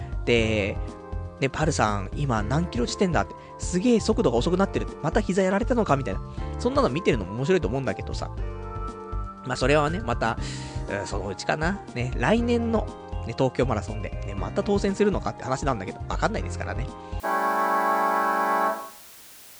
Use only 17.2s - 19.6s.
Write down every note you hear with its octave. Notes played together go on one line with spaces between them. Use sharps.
G3 A3 C#4 E4